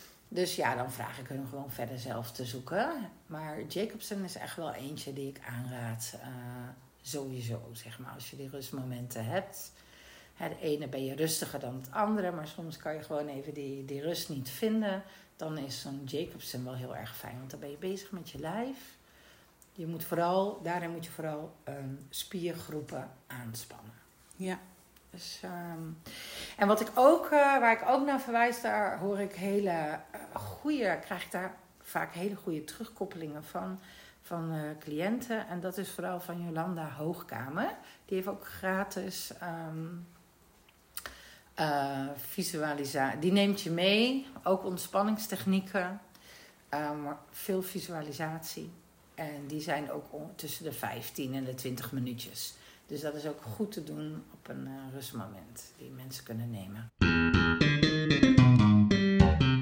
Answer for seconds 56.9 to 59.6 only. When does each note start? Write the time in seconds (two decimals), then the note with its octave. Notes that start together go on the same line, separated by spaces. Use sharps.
57.01 E2
57.34 E2
57.61 D3
57.82 D#3
58.10 C#3
58.23 C4
58.37 B2
58.59 G#2
58.91 G3
59.20 D#2
59.40 C3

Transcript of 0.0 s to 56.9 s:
Dus ja, dan vraag ik hun gewoon verder zelf te zoeken. Maar Jacobson is echt wel eentje die ik aanraad. eh, sowieso, zeg maar, als je die rustmomenten hebt. Hè, de ene ben je rustiger dan het andere, maar soms kan je gewoon even die, die rust niet vinden. Dan is zo'n Jacobson wel heel erg fijn, want dan ben je bezig met je lijf. Je moet vooral, daarin moet je vooral ehm, spiergroepen aanspannen. Ja. Dus, ehm, en wat ik ook, eh, waar ik ook naar verwijs, daar hoor ik hele eh, goede, krijg ik daar vaak hele goede terugkoppelingen van, van eh, cliënten. En dat is vooral van Jolanda Hoogkamer. Die heeft ook gratis ehm eh, visualisatie. Die neemt je mee, ook ontspanningstechnieken, maar veel visualisatie. En die zijn ook tussen de 15 en de 20 minuutjes. Dus dat is ook goed te doen op een eh, rustmoment die mensen kunnen nemen.